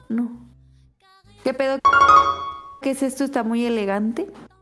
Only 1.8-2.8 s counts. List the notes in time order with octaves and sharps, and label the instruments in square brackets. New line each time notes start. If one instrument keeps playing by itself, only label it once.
[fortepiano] C#6
F6
C#6
D#6
C#6